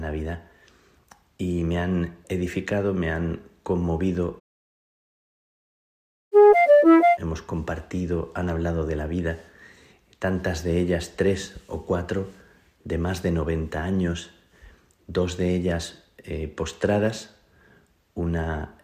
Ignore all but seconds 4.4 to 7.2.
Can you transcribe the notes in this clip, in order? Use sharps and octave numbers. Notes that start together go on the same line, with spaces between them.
G#4
F5
D5
E4
F5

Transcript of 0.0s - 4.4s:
Navidad. Y me han edificado, me han conmovido,